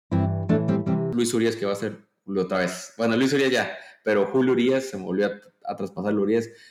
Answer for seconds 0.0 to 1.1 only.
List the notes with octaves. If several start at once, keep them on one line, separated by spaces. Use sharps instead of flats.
G2 E3 C4 E4
A2 E3 A3 D4
G3 C4
C3 E3 G3 C4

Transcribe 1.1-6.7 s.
Luis Urias, que va a ser otra vez. Bueno, Luis Urias ya, pero Julio Urias se volvió a, traspasar Urias.